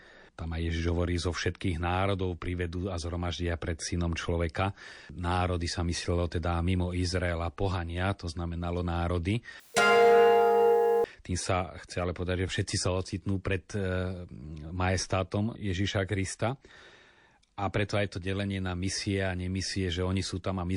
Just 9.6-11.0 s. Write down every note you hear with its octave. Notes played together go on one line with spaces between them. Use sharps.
G#3 A#4 F5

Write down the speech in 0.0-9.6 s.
Tam aj Ježiš hovorí, zo všetkých národov privedú a zhromaždia pred synom človeka. Národy sa myslelo teda mimo Izraela pohania, to znamenalo národy.